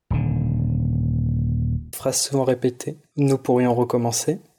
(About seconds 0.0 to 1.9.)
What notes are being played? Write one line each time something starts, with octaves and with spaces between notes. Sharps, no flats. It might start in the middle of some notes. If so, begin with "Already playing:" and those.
D#1 D3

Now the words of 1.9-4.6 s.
phrase souvent répétée, nous pourrions recommencer,